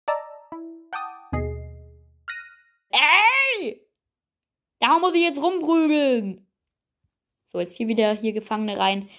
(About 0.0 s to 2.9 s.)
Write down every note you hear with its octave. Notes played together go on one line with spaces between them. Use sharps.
D5 D#5 A5 A#5 E6
E4
F#5 G5 A5 D6 D#6
D#2 B2 G#4 D#5 C7
F6 F#6 A#6 D#7